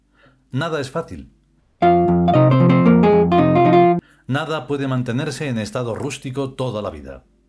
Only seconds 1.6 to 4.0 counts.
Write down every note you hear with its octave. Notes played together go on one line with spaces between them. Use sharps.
F2 F4 F5
F2
F5
C3 D#4 D#5
C4 C5
F3
C4 C5
F2 A#3 A#4
G#3 G#4
F2
F4
C3 D#4
F4
F3 D#4
F4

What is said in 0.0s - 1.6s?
Nada es fácil,